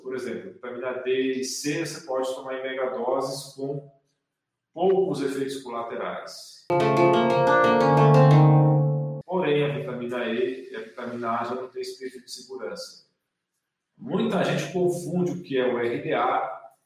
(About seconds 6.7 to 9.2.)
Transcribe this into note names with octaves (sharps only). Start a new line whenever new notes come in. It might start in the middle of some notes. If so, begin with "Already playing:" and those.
Already playing: C#3 F3
A3
F3
A#3
A#3
D4
D3 A#3
C#4
A3
C4
D#3